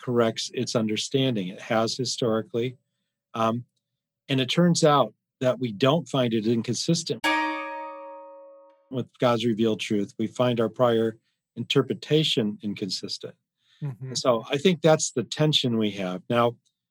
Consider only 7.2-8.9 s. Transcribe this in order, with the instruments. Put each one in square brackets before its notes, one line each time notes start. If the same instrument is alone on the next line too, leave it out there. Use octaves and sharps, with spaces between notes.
[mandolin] D#4 C#5 D#5 D6